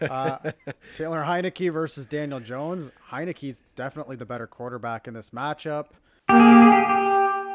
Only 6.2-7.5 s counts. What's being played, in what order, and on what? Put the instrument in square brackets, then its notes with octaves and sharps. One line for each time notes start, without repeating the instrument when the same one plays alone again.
[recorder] A#3 [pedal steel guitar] G4
[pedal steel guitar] G#4
G4
G#4
G4
G4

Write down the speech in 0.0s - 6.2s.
uh, Taylor Heinicke versus Daniel Jones. Heinicke's definitely the better quarterback in this matchup.